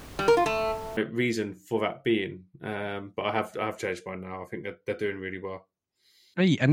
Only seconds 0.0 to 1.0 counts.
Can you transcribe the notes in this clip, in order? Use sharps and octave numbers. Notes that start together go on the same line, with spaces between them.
G3
A#4
F4
A3